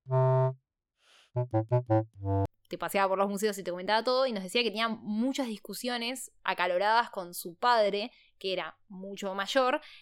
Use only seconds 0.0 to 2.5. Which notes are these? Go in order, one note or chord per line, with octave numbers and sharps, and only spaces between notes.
C3
B2
A2
B2
A2
G2